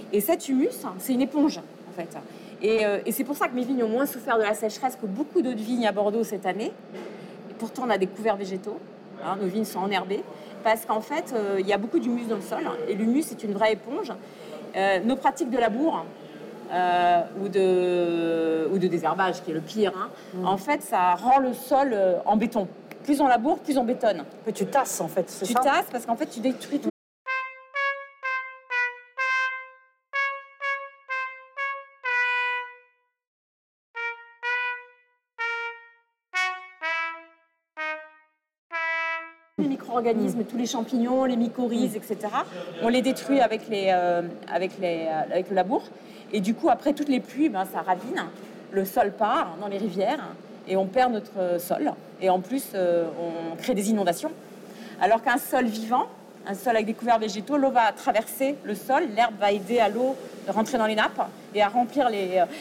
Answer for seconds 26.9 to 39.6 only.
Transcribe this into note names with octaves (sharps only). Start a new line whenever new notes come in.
C5
C#5
C5
B4
C5
C#5
C#5
C5
C#5
B4
A#4
B4
A#4
F#4
E4
D#4
E4